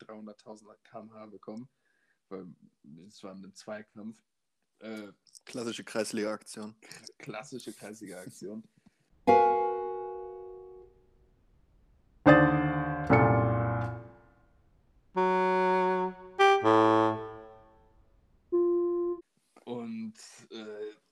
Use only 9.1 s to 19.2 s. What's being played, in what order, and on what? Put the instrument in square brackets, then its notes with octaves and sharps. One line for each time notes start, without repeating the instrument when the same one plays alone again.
[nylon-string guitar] F#4 A#4 B4 F5 G#5
[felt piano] D#2 D3 C5 D5 D#6 A6
C2 F#2 A#2 F4 A4 C#7
[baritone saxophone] F#3
G4
A2
[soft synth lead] F4